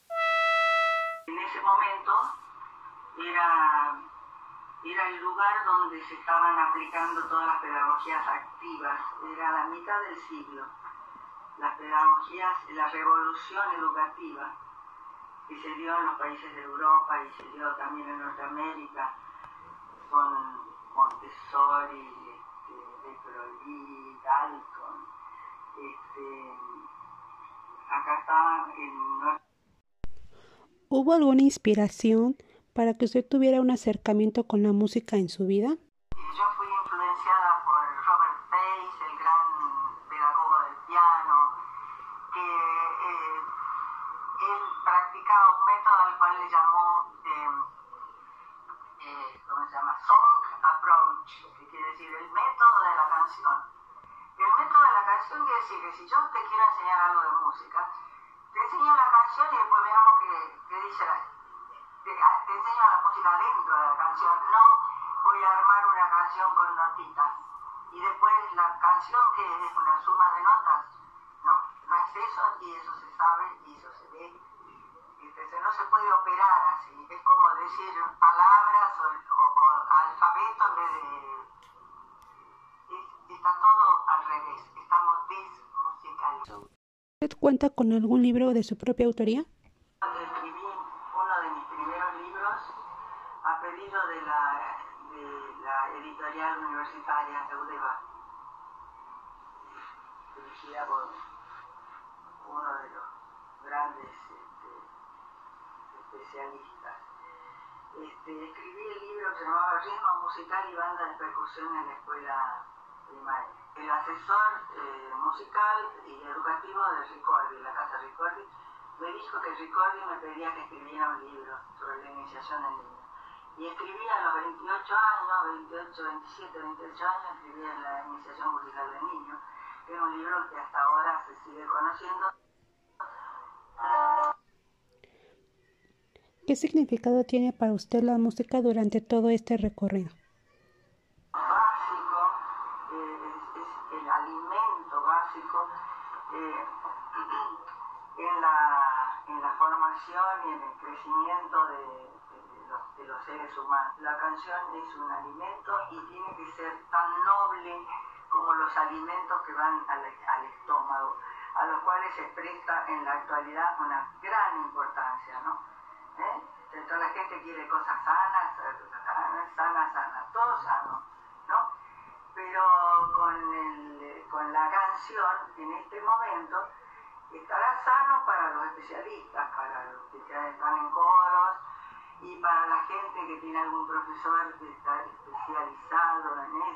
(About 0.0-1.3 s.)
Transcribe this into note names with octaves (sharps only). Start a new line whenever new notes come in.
E5